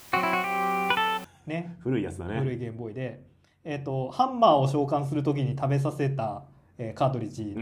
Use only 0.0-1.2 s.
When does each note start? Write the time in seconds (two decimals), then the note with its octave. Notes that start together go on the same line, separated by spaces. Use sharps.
0.13 F#3 C4 F#4
0.23 E4
0.33 F#4
0.44 G4
0.90 B4
0.97 A4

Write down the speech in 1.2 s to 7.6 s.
ね。古いやつだね。古いゲームボーイで、えっとハンマーを召喚する時に食べさせた、えーカートリッジうん。